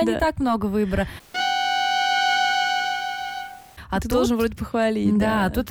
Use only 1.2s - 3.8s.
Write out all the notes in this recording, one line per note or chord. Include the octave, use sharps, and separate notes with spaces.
F#5 G5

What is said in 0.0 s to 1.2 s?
не так много выбора.